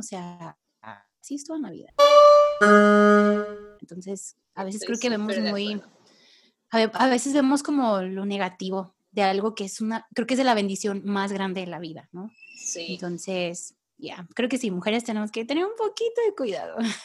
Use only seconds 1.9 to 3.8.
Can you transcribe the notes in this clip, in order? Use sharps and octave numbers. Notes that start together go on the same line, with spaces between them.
D5
G#3